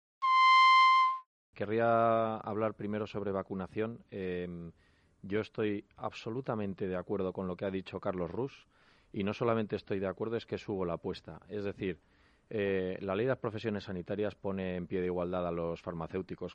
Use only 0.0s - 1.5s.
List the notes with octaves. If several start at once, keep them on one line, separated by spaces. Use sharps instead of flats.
C6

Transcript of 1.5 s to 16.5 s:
querría hablar primero sobre vacunación. Eh, yo estoy absolutamente de acuerdo con lo que ha dicho Carlos Rus y no solamente estoy de acuerdo, es que subo la apuesta. Es decir, eh, la ley de las profesiones sanitarias pone en pie de igualdad a los farmacéuticos